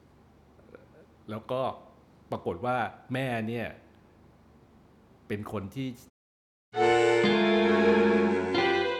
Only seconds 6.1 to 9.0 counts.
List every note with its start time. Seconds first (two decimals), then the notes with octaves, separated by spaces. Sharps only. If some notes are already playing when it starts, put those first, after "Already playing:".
6.75 A#2 A4 F#5
7.24 G#3 A3 F4 A#4 G#5
7.57 F#2
8.55 F4 G4 B4 C5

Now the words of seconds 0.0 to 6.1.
แล้วก็ปรากฏว่าแม่เนี่ยเป็นคนที่